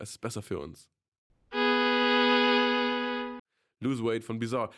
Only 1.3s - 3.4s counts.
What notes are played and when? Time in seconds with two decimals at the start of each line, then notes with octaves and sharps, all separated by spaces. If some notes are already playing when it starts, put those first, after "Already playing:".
1.55 B3 G#4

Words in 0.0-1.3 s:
Es ist besser für uns.